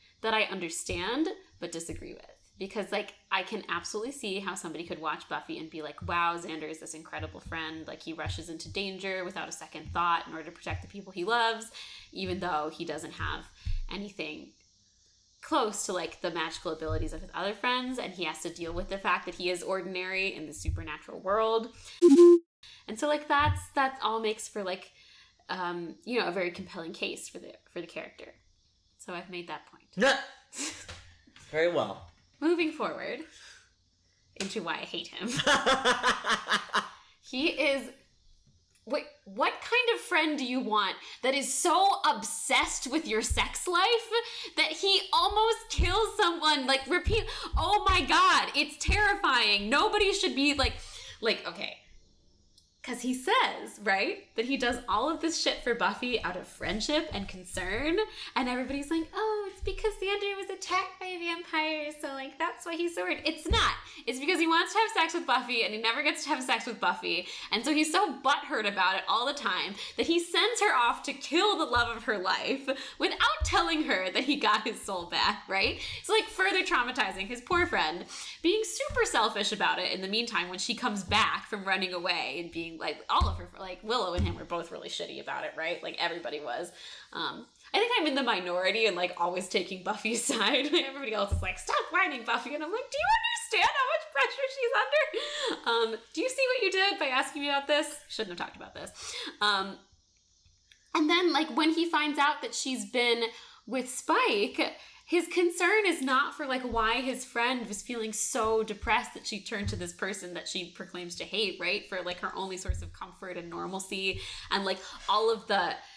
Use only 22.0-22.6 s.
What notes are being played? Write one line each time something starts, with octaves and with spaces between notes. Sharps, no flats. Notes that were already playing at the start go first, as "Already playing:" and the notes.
F4
C#4
F4